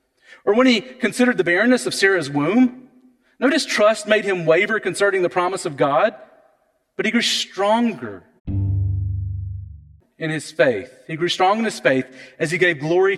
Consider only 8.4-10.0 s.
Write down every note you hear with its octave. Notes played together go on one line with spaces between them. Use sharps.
D2 G2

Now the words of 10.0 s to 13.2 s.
in his faith. He grew strong in his faith as he gave glory